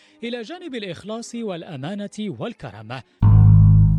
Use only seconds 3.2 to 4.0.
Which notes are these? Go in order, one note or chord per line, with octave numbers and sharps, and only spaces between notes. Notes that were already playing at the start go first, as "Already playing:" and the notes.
G#1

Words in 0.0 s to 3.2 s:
إلى جانب الإخلاص والأمانة والكرم.